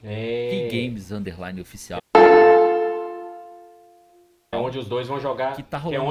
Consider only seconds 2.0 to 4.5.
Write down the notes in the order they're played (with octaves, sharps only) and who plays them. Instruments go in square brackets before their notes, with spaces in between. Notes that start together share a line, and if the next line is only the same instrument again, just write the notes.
[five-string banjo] F4 A4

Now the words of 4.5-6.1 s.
é onde os dois vão jogar. Que tá que é rolando.